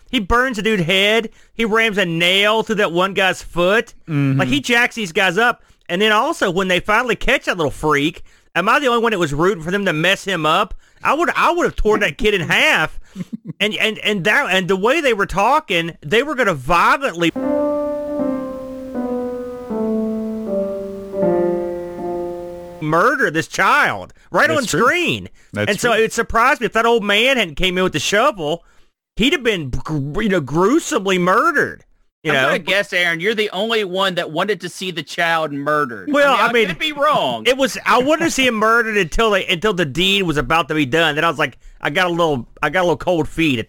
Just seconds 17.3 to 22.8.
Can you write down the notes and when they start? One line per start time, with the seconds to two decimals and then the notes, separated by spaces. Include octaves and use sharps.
17.36 C4
17.43 D4
18.08 D4
18.19 C4
18.95 B3
19.70 A3
20.47 G3
21.13 G3
21.22 F3
21.98 F3